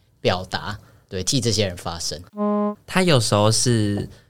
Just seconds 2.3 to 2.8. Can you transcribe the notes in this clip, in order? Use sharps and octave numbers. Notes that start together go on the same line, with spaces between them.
G#3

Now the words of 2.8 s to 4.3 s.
他有时候是。